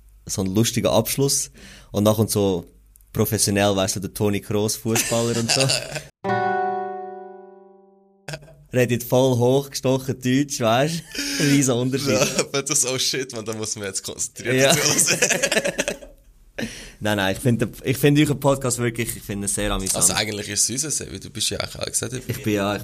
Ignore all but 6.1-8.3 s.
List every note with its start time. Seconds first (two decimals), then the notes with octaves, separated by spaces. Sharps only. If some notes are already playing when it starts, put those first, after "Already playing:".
6.24 G3 F#4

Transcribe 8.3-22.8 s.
Redet voll hochgestochen Deutsch, weißt du? Riesen Unterschied. Ja, aber das oh shit, man, da muss man jetzt konzentrieren. Ja. Nein, nein, ich finde, ich finde euren Podcast wirklich, ich finde sehr amüsant. Also eigentlich ist es unser, weil du bist ja auch gesagt, Ich bin ja, ich